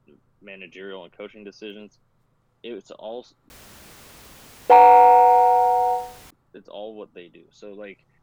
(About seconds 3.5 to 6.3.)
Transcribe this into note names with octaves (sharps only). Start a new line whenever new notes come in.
B4 F#5 G#5 A#5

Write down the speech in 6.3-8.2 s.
it's all what they do. So like